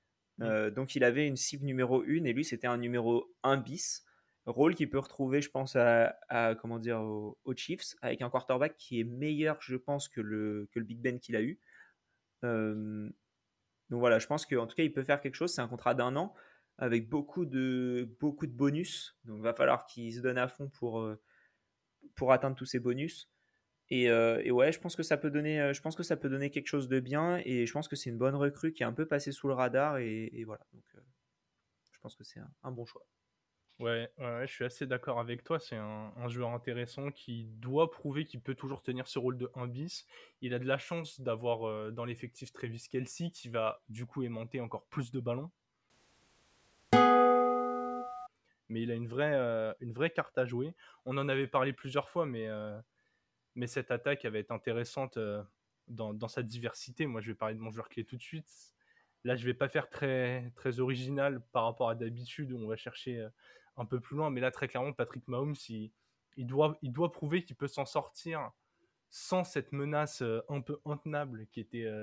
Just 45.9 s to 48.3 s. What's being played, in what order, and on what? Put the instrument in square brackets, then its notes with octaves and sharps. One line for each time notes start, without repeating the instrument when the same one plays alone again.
[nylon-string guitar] B3 G#4 [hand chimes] F#5 D#6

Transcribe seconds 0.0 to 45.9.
Euh, donc il avait une cible numéro 1 et lui c'était un numéro 1 bis. Rôle qu'il peut retrouver, je pense, à, à, comment dire, aux, aux Chiefs, avec un quarterback qui est meilleur, je pense, que le, que le Big Ben qu'il a eu. Euh, donc voilà, je pense qu'en tout cas, il peut faire quelque chose. C'est un contrat d'un an avec beaucoup de, beaucoup de bonus. Donc il va falloir qu'il se donne à fond pour, euh, pour atteindre tous ces bonus. Et, ouais, je pense que ça peut donner, je pense que ça peut donner quelque chose de bien. Et je pense que c'est une bonne recrue qui est un peu passée sous le radar. Et, voilà. Donc, je pense que c'est un, bon choix. Ouais, ouais, je suis assez d'accord avec toi. C'est un, joueur intéressant qui doit prouver qu'il peut toujours tenir ce rôle de 1 bis. Il a de la chance d'avoir dans l'effectif Travis Kelsey qui va du coup aimanter encore plus de ballons